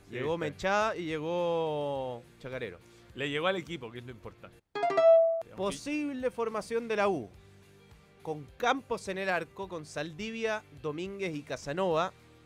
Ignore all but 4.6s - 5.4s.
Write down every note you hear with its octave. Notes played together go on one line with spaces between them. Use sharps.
G#4
F5
G4
E5